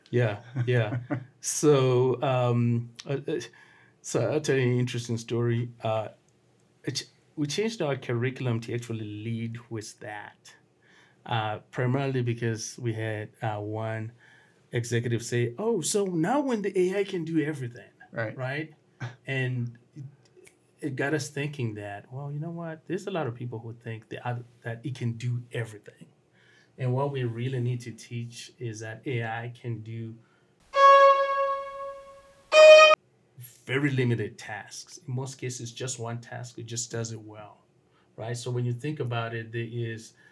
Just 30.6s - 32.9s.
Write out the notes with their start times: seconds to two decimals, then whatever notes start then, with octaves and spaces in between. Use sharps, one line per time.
30.75 C#5
32.53 D#5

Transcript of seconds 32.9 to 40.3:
very limited tasks. In most cases, just one task, it just does it well, right? So when you think about it, there is